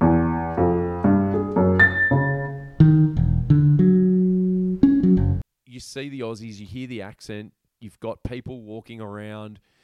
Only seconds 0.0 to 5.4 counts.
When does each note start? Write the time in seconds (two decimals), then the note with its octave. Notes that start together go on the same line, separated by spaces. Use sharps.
0.01 E2
0.57 F2
1.04 G2
1.34 G#4
1.56 F#2
1.80 A6
2.11 C#3
2.80 D#3
3.17 E1
3.50 D3
3.79 F#3
4.83 C#4
5.03 F#3
5.17 F#1